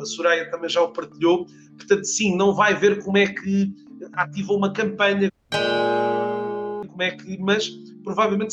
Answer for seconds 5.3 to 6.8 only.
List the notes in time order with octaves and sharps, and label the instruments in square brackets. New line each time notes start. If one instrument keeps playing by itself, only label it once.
[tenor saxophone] A#2 [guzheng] G#3 G5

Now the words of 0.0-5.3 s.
a Soraya também já o partilhou. Portanto, sim, não vai ver como é que ativou uma campanha,